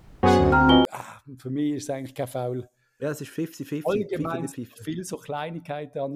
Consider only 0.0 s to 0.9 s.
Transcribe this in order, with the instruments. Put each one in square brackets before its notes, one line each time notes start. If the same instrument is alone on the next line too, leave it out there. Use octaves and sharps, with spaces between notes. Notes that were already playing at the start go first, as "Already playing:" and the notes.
[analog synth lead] F#2 [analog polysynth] B3 G#4 F#5 [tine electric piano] F#4 C5 G#5
[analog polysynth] D2
[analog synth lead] C4 [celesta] A#5 F6
[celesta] F4 G#5 G7 [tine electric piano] F#4 B4 D#5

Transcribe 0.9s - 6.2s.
Ah, für mich ist es eigentlich kein Foul. Ja, es ist 50-50. Allgemein viele so Kleinigkeiten.